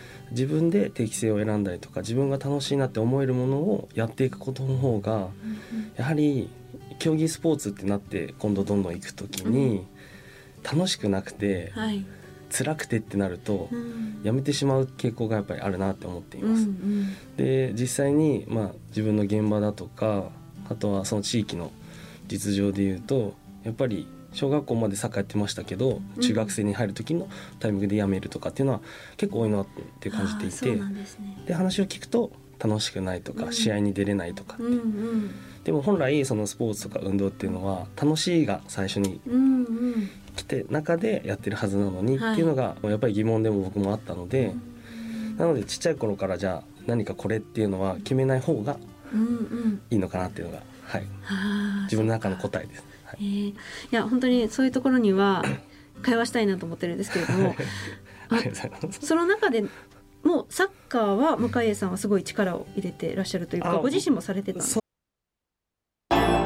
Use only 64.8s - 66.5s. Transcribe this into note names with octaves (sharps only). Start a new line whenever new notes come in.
A#1 G3 A3 F4 A5 E7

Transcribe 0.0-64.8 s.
自分で適性を選んだりとか自分が楽しいなって思えるものをやっていくことの方がやはり競技スポーツってなって今度どんどん行く時に、楽しくなくてはい。辛くてってなるとうん。やめてしまう傾向がやっぱりあるなって思っていうんうます。ん。で実際に、まあ、自分の現場だとかあとはその地域の実情で言うとやっぱり小学校までサッカーやってましたけど中学生に入る時のタイミングで辞めるとかっていうのは結構多いなって感じていて、ですね。で話を聞くと楽しくないとか、うん。試合に出れないとか、うんうん。でも本来そのスポーツとか運動っていうのは楽しいが最初に来て中でやってるはずなのに、はい。っていうのがやっぱり疑問でも僕もあったので、なのでちっちゃい頃からじゃあ何かこれっていうのは決めない方がいいのかなっていうのが、はい、はあ自分の中の答えです。はい。えーいや本当にそういうところには会話したいなと思ってるんですけれども。その中でもうサッカーは向江さんはすごい力を入れてらっしゃるというかあご自身もされてたんですか？